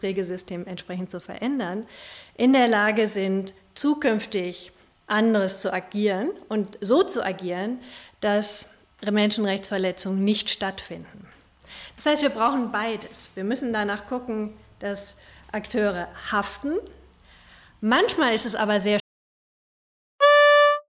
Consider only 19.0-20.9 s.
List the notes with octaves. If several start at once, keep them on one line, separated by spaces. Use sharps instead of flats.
D5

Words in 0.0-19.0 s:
Regelsystem entsprechend zu verändern, in der Lage sind, zukünftig anderes zu agieren und so zu agieren, dass Menschenrechtsverletzungen nicht stattfinden. Das heißt, wir brauchen beides. Wir müssen danach gucken, dass Akteure haften, Manchmal ist es aber sehr